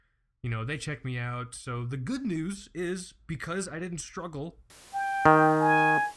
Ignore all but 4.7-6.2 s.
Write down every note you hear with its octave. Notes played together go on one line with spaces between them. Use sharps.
G5
D#3
G#5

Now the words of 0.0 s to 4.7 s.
you know they check me out. So the good news is because I didn't struggle.